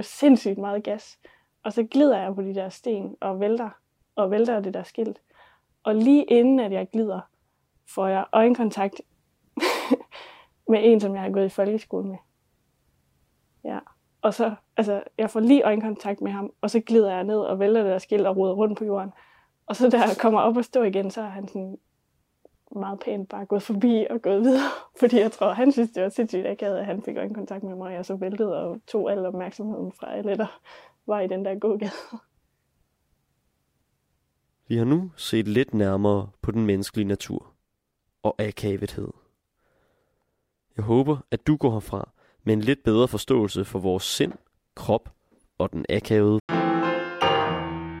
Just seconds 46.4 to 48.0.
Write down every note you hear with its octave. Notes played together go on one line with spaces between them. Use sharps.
E3 F3 A3 C4
F4 C5
D1 G#1 D#3 G4 A#4 F7
E2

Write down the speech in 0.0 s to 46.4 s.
sindssygt meget gas. Og så glider jeg på de der sten og vælter, og vælter det der skilt. Og lige inden at jeg glider, får jeg øjenkontakt med en, som jeg har gået i folkeskole med. Ja. Og så, altså, jeg får lige øjenkontakt med ham, og så glider jeg ned og vælter det der skilt og ruder rundt på jorden. Og så da jeg kommer op og stå igen, så er han sådan meget pænt bare gået forbi og gået videre. Fordi jeg tror, han synes, det var sindssygt akavet, at han fik øjenkontakt med mig, og jeg så væltede og tog al opmærksomheden fra alle, der var i den der gågade. Vi har nu set lidt nærmere på den menneskelige natur og akavethed. Jeg håber, at du går herfra med en lidt bedre forståelse for vores sind, krop og den akavede